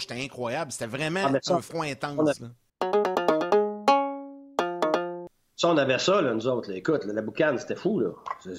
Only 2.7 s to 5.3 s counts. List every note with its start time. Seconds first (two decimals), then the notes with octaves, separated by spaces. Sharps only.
2.81 F#3
2.93 G#3
3.05 F#3
3.17 F3
3.28 D#3
3.41 F3
3.52 G#3
3.88 C#4
4.59 F3
4.82 D#3
4.94 F3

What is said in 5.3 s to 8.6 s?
Ça, on avait ça, là, nous autres. Écoute, la boucane, c'était fou. Là.